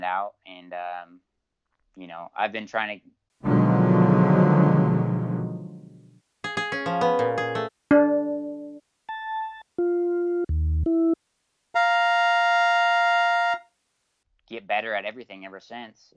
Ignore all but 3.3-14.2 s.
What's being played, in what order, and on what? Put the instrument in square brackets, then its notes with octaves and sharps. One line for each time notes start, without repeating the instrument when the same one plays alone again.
[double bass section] B2 D3 D#3 F3 F#3 G#3
[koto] G#4
G#4
C#4
F3
B3
A#2
G#4
A3
[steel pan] D4
[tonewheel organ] A5
F4
D#2
E4
[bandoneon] F5 A#5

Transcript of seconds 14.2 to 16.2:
get better at everything ever since.